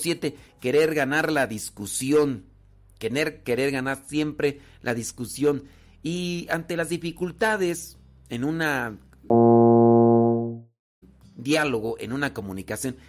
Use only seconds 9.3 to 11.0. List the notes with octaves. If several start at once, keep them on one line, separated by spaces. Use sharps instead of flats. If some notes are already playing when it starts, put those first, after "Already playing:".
Already playing: A#2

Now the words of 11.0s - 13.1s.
diálogo, en una comunicación,